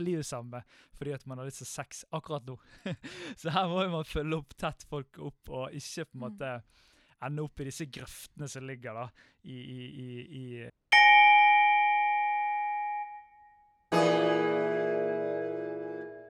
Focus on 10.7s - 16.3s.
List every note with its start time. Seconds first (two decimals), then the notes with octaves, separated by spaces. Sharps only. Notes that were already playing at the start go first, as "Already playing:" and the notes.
10.92 G#5 A#6 C#7 D7 G7
13.92 A#2 E3 G#4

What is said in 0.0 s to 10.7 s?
livet sammen med, fordi at man har lyst til sex akkurat nå. så her må man følge opp tett folk opp, og ikke på en måte ende opp i disse grøftene som ligger da, i, i, i,